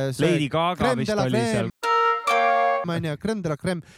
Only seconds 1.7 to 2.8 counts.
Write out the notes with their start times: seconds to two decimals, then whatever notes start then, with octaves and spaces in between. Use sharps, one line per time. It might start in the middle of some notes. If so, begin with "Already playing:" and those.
1.83 A#4 F5 E6
2.27 A#3 C#5 F5 G5 D6